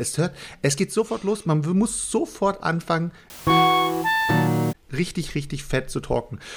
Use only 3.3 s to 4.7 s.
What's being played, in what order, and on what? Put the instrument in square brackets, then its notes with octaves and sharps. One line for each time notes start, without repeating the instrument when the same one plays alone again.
[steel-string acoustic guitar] E3 F#4 [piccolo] C#6
[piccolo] A5
[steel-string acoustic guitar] A#2 D#3 F#3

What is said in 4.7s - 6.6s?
richtig, richtig fett zu talken.